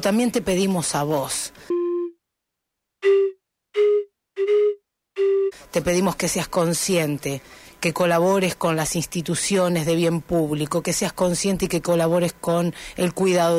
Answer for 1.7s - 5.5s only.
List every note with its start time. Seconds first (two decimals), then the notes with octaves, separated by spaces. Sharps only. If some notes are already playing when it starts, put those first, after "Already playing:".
Already playing: F4
3.03 G4
3.75 G#4
4.37 G4
4.47 G#4
5.17 G4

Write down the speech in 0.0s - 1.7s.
también te pedimos a vos,